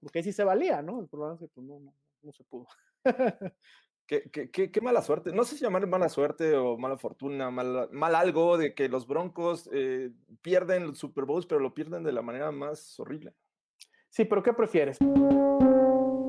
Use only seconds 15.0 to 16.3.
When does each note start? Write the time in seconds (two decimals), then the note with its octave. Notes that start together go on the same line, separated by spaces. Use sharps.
15.01 C#4
15.16 C#4
15.31 C#4
15.60 C4